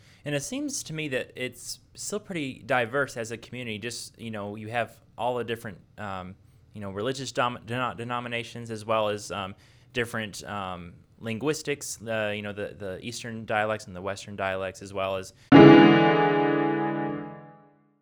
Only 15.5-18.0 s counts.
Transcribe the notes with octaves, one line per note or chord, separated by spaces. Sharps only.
D3 E3 G#3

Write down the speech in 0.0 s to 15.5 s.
And it seems to me that it's still pretty diverse as a community. Just you know, you have all the different um, you know religious dom- denominations as well as um, different um, linguistics. The you know the the Eastern dialects and the Western dialects, as well as